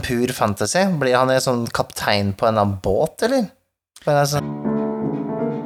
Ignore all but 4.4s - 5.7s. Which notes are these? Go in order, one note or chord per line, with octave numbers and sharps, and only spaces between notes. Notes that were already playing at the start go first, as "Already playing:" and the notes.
Already playing: D2 D3
D2 D3 A3
D2 C#3 E3
A3
D3 A#3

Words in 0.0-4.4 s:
pur fantasy. Blir han en sånn kaptein på en eller annen båt, eller? Sånn,